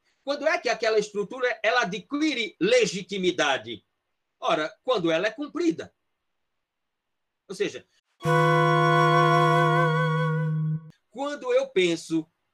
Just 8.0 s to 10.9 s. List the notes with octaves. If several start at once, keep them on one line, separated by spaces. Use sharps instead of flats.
D#3 F4 B4 C#6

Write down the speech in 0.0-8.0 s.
Quando é que aquela estrutura ela adquire legitimidade? Ora, quando ela é cumprida. Ou seja,